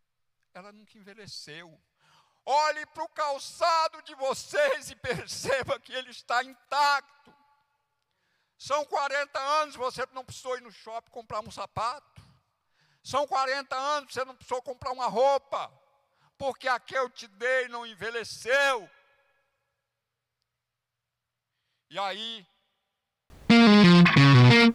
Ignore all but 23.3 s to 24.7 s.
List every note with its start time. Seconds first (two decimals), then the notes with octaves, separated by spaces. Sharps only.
23.50 A#3
23.67 G#3
23.84 F3
24.17 C#3
24.34 B2
24.50 A#3